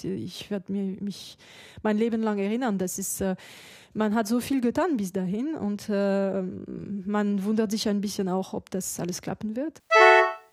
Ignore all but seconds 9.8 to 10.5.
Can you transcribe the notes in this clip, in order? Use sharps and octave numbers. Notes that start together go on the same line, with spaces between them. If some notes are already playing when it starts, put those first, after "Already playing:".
F#4 A4 E5